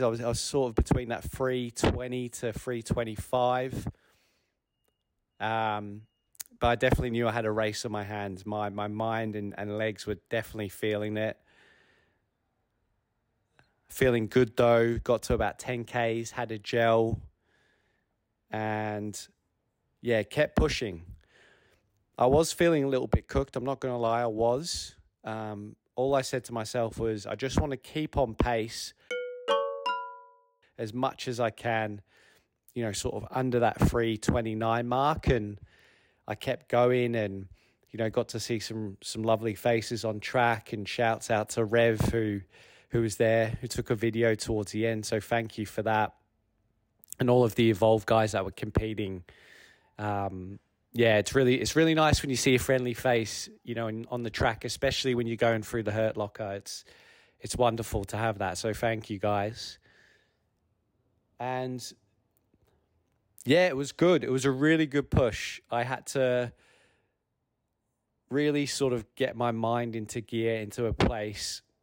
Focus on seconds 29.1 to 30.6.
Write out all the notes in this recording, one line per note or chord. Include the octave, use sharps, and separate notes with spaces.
B4 C#7
A#4 C#5 A5 C#6
B5 F6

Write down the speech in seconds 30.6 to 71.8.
as much as I can, you know, sort of under that 329 mark. And I kept going and, you know, got to see some some lovely faces on track and shouts out to Rev who who was there, who took a video towards the end. So thank you for that. And all of the Evolve guys that were competing. Um, yeah, it's really it's really nice when you see a friendly face, you know, in, on the track, especially when you're going through the hurt locker. It's it's wonderful to have that. So thank you guys. And yeah, it was good. It was a really good push. I had to really sort of get my mind into gear, into a place,